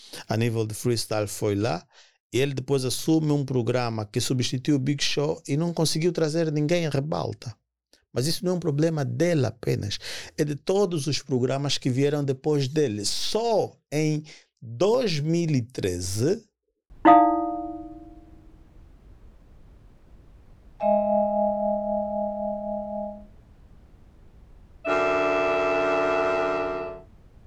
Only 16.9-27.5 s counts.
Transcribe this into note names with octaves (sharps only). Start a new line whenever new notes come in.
D#4 E4 D5 F5 D#6
G#3 D#5 E5 G#5
F#2 D3 D4 E5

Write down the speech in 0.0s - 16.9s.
a nível de freestyle foi lá ele depois assume um programa que substitui o Big Show e não conseguiu trazer ninguém a rebalta. Mas isso não é um problema dele apenas, é de todos os programas que vieram depois dele. Só em 2013